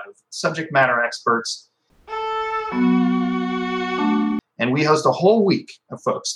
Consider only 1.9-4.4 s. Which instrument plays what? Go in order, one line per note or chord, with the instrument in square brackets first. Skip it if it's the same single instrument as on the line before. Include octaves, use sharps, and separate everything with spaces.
[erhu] A4
[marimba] F#3 B3 [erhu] F#4
[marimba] A3 D4